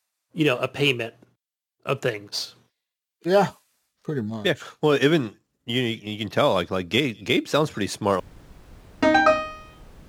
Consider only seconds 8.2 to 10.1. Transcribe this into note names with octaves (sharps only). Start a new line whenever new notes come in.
D#4
G5
D#5